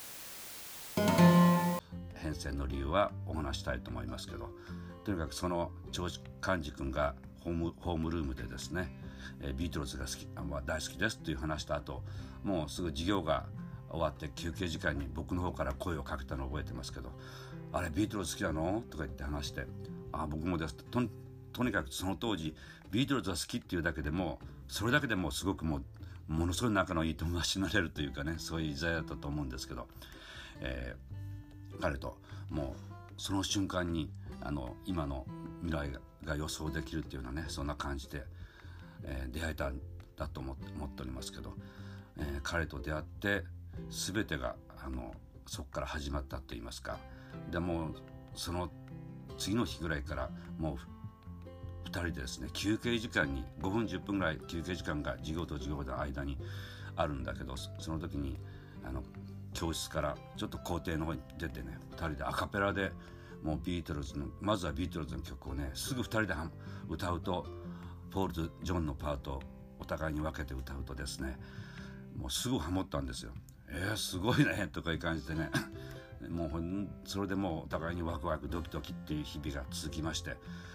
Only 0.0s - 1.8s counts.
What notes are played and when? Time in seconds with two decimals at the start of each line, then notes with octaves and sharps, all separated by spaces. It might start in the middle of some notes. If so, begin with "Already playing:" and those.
0.97 G#3
1.08 E2
1.18 F3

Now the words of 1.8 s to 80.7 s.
変遷の理由はお話したいと思いますけど。とにかくその長寛治君がホームホームルームでですね、えー、ビートルズが好き、あ、大好きですという話した後もうすぐ授業が終わって休憩時間に僕の方から声をかけたのを覚えてますけど「あれビートルズ好きなの?」とか言って話して「あ僕もです」ととにかくその当時ビートルズが好きっていうだけでもそれだけでもすごくもうものすごい仲のいい友達になれるというかねそういう時代だったと思うんですけど、えー、彼ともうその瞬間にあの今の未来が予想できるっていうようなねそんな感じで、えー、出会えたんだと思っておりますけど、えー、彼と出会って全てがあのそこから始まったと言いますか。でもその次の日ぐらいからもう 2人でですね休憩時間に5分10分ぐらい休憩時間が授業と授業の間に あるんだけどその時にあの 教室からちょっと校庭の方に出てね2人でアカペラで もうビートルズのまずはビートルズの曲をねすぐ2人で 歌うとポールとジョンのパートをお互いに分けて歌うとですねもうすぐハモったんですよ。えー、すごいねとかいう感じでねもうそれでもうお互いにワクワクドキドキっていう日々が続きまして、